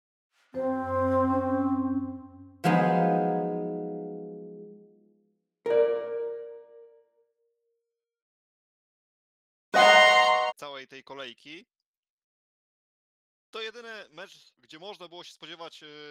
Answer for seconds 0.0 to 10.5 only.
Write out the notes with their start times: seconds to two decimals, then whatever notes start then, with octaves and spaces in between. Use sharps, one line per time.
0.54 F#2 C4 C5
1.30 C#4
2.64 F3 F#3 G#3 B3 D#4
5.66 A#4 D5
9.74 B4 D#5 F#5 A#5 C6 C#6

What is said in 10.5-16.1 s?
całej tej kolejki, to jedyny mecz, gdzie można było się spodziewać e,